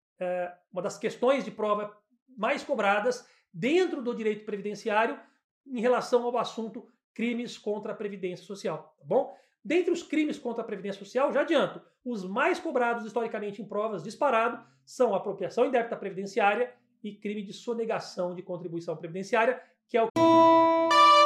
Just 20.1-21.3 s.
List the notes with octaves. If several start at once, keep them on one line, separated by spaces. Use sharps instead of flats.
E4
D5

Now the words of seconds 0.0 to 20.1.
uh, uma das questões de prova mais cobradas dentro do direito previdenciário em relação ao assunto crimes contra a previdência social, tá bom? Dentre os crimes contra a previdência social, já adianto, os mais cobrados historicamente em provas disparado são apropriação indébita previdenciária e crime de sonegação de contribuição previdenciária, que é o